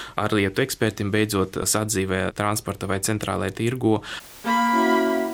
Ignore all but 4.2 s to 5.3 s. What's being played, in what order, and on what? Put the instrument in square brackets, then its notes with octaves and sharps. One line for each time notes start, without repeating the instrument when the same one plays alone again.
[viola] A#3 B5
[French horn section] C#4 E4 F#4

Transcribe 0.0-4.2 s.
ārlietu ekspertiem, beidzot sadzīvē transporta vai centrālajā tirgu,